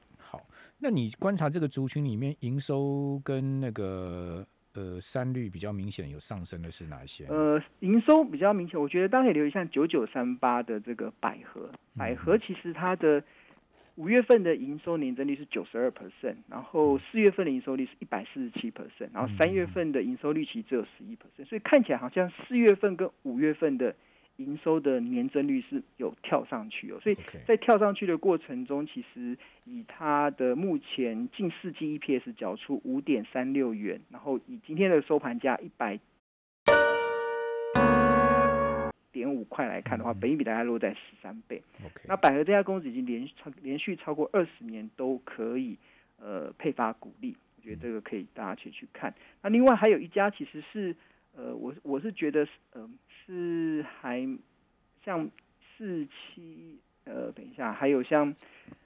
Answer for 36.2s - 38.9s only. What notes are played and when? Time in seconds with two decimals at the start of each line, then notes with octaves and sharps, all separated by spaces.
36.68 A#4 D5 F#6
37.75 D2 A#3 B3 C#5